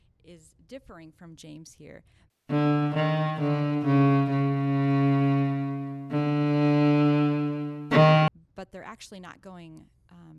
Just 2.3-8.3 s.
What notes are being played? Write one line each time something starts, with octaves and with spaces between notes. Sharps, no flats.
D3
D#3
D3
C#3
C#3
D3
D#3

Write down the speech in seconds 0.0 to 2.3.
is differing from James here.